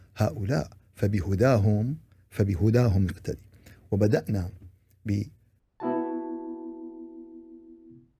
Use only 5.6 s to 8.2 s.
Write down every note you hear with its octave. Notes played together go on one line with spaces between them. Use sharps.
B3 E4 F#4 A5